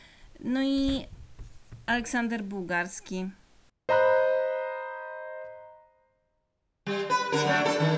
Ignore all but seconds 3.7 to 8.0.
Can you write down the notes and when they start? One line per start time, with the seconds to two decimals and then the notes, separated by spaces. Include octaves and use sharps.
3.89 C5 D#5 A#5 B5 F#6
6.86 G3
7.10 B4
7.32 D3 A#4
7.45 F#3 A3 D4
7.66 A4
7.80 D#3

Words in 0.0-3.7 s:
No i Aleksander Bułgarski